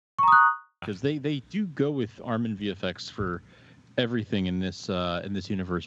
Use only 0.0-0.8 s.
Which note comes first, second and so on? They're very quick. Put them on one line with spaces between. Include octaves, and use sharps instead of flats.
C#6 A#5 D#6 F#6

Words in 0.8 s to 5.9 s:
because they, they do go with Armin VFX for everything in this uh, in this universe.